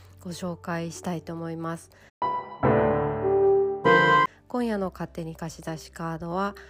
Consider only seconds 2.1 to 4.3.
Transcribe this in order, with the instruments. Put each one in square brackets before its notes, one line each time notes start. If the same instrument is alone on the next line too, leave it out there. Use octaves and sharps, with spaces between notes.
[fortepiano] B5
[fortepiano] D2 A2 D4 [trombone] D3
[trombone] G4
[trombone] D3 [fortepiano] F3 A#4 [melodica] C5 B5 C6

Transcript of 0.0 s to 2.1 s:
ご紹介したいと思います。